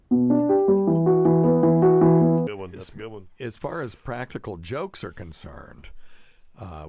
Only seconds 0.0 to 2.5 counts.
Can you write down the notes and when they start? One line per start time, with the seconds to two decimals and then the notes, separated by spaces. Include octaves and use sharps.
0.11 B2
0.30 D4
0.49 G4
0.68 G3
0.87 E3
1.06 F#4
1.25 E3
1.44 B3
1.63 E3
1.82 F#4
2.01 E3
2.20 B3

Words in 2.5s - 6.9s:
good one. That's as, a good one. as far as practical jokes are concerned, uh,